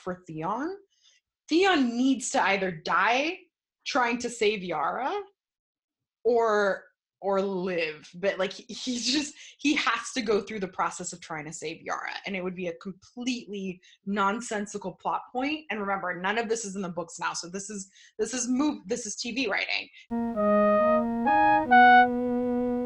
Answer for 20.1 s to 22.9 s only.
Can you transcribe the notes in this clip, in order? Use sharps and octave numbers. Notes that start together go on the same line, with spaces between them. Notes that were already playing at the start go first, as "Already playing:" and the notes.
Already playing: A#3
G#3 D#5
A#3
D#4 G#5
B3 F#5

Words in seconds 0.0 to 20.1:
for Theon. Theon needs to either die trying to save Yara or or live but like he's just he has to go through the process of trying to save yara and it would be a completely nonsensical plot point and remember none of this is in the books now so this is this is move this is tv writing. It